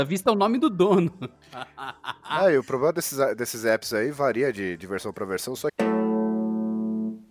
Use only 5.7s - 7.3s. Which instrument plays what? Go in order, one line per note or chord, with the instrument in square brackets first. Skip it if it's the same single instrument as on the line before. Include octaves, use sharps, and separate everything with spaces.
[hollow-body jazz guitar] A2 F#3 A3